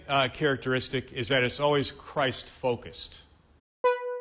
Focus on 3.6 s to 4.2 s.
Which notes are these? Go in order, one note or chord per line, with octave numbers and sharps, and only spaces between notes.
B4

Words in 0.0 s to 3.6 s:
uh, characteristic is that it's always Christ focused.